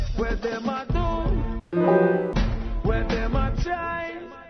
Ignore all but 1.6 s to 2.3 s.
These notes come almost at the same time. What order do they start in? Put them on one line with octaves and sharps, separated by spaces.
F3 D#4 B4 F#3 G4